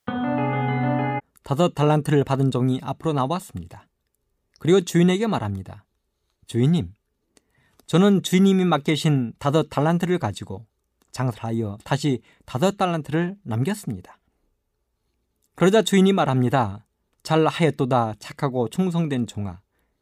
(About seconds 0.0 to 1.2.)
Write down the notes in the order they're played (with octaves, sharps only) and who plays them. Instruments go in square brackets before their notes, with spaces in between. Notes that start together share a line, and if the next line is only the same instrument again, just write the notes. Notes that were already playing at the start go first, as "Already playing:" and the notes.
[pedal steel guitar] B3
[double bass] C3 [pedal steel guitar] D4
[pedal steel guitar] G#4
B3
B3
D4
G#4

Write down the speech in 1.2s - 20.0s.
다섯 달란트를 받은 종이 앞으로 나왔습니다. 그리고 주인에게 말합니다. 주인님, 저는 주인님이 맡기신 다섯 달란트를 가지고 장사하여 다시 다섯 달란트를 남겼습니다. 그러자 주인이 말합니다. 잘 하였도다 착하고 충성된 종아.